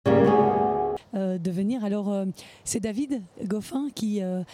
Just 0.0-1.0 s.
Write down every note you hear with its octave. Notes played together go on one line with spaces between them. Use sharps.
C#3 G3 A#3
D2 B3 G#4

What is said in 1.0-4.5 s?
euh, de venir. Alors c'est David Goffin qui